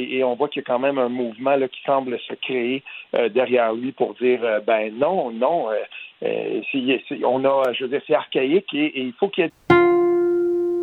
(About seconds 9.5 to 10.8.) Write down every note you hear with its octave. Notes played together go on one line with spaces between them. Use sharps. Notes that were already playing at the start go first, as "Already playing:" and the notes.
F4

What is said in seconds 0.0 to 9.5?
Et, on voit qu'il y a quand même un mouvement là, qui semble se créer euh, derrière lui pour dire euh, ben non, non. c'est, on a, je veux dire, c'est archaïque et, et il faut qu'il y ait